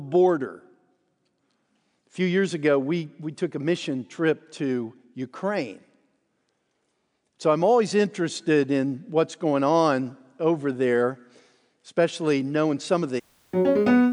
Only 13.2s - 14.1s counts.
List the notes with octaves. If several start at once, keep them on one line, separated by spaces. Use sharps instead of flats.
F#3
C#4
G#3
B3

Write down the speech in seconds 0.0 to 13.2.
border. A few years ago, we, we took a mission trip to Ukraine. So I'm always interested in what's going on over there, especially knowing some of the